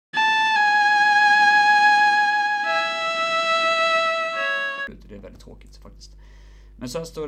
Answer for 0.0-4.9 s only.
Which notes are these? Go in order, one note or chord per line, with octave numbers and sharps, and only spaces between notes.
A5
G#5
E5
C#5